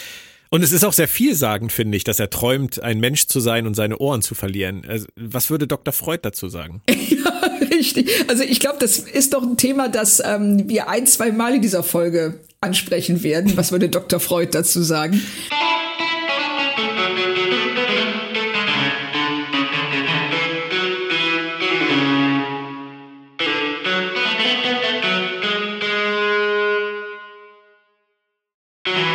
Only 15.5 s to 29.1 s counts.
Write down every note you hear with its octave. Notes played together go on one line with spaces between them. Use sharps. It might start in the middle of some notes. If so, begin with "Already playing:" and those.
D4
E4
E4
C#4
D4
C#4
A3
F#3
F#3
F#3
B3
A3
B3
G#3
A3
A3
G#3
D3
C#3
D3
C#3
D3
C#3
E3
D3
E3
F#3
E3
F#3
E3
D3
C#3
E3
D3
F#3
B3
A3
A3
B3
B3
A3
F#3
G#3
G#3
F#3
E3